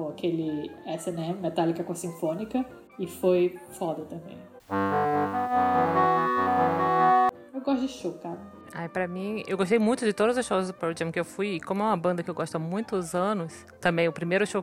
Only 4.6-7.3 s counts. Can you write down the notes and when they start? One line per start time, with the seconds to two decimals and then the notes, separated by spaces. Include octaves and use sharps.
4.70 G2
4.91 D3
5.12 G2
5.33 B3
5.53 F#2
5.74 E3
5.95 F#4
6.16 B3
6.36 F#2
6.57 E3
6.78 F#4
6.99 B3